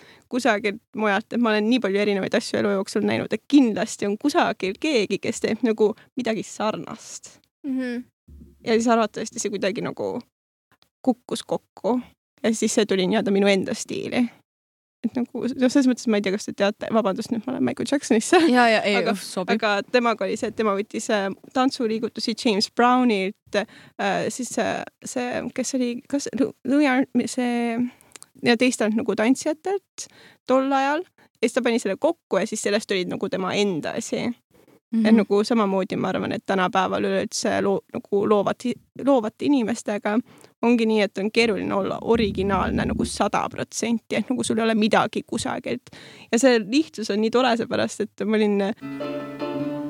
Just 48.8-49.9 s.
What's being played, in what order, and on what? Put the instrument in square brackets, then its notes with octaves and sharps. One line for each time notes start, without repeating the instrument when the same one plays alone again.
[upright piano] C#3 [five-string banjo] A3
[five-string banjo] D4 F4 A4 D5
A3
D4 F4 A4 D5
[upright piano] C#3
[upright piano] D3 [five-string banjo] D4